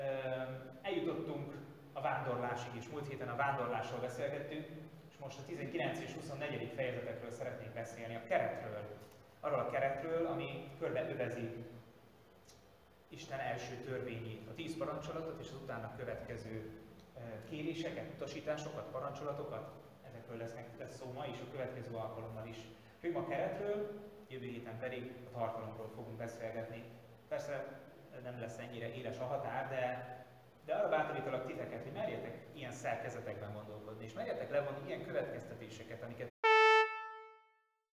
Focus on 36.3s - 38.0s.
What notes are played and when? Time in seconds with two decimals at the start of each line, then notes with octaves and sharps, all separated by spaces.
36.45 A4